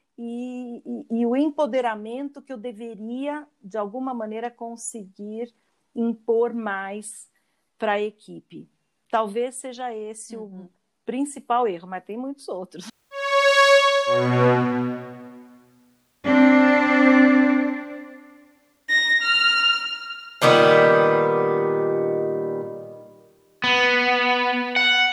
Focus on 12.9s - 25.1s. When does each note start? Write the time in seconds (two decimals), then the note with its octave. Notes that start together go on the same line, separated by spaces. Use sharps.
13.11 C#5
14.06 B2
16.25 C4 D4
18.89 A#6
19.22 F6
20.42 A#2 D#3 G3 B3
23.64 B3
24.76 F#5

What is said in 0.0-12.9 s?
e, e, e o empoderamento que eu deveria, de alguma maneira, conseguir impor mais para a equipe. Talvez seja esse uhum. o principal erro, mas tem muitos outros.